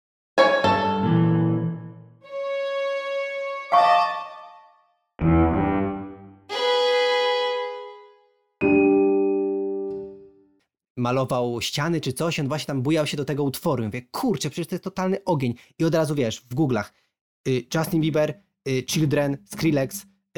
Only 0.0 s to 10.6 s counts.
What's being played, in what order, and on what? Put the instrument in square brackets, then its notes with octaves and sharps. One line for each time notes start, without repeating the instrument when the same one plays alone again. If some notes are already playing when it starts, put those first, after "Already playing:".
[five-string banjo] C#5 G#5
[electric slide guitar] G2 [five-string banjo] A4
[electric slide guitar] A#2 E3
[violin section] C#5
[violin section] D#5 A5 D6 [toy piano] F5 C#6
[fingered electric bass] E2
G2
[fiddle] G#4 B4
[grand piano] G3 D4 D#7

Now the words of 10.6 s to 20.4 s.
malował ściany czy coś, on właśnie tam bujał się do tego utworu. I mówię, kurczę, przecież to jest totalny ogień. I od razu wiesz, w Google'ach Justin Bieber, Children, Skrillex,